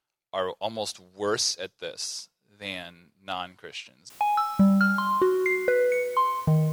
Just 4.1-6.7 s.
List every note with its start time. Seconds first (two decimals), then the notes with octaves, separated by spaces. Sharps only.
4.21 G#5
4.37 E6
4.59 G3
4.81 F6
4.98 C6
5.22 F#4
5.46 C7
5.68 B4
5.92 C#7
6.17 C6
6.47 D#3